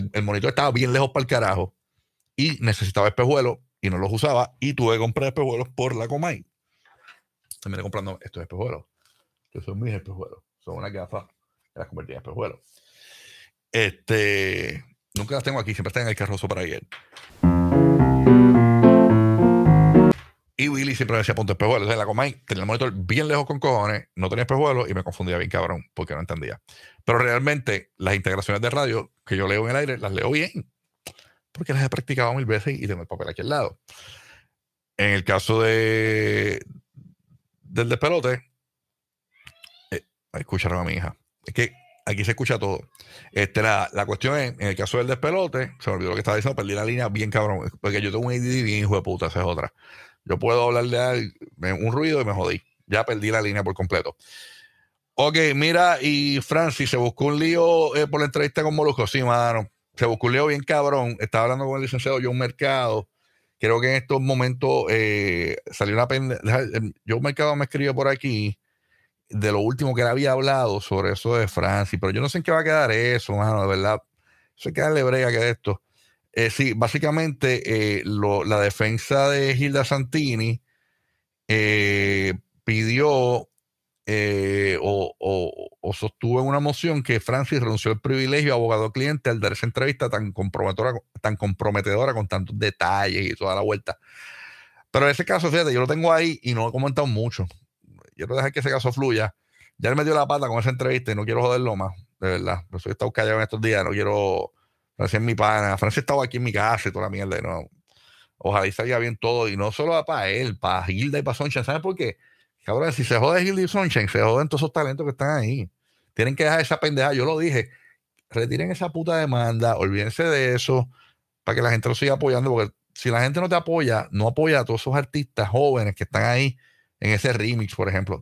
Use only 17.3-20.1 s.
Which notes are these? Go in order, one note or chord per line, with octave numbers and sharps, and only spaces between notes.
F2
C#3 E3
C2
B2 G3 B3
A#2
F3 A3 C4
A2
F3 A#3
G#1
D#3 F#3 A#3